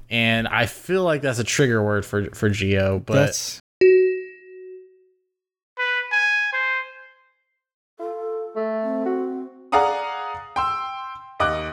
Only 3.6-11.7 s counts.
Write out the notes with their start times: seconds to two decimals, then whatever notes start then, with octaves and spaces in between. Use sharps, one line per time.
3.81 F#4
5.79 B4
6.12 G#5
6.53 C5
7.99 F4 A4
8.56 A3
8.83 C4
9.05 F#4
9.72 G#4 D5 F5 F#5 A#5 D#6
10.56 G5 C6 E6
11.40 D#2 D#5 D6 F#6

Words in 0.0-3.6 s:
and I feel like that's a trigger word for for Geo. But That's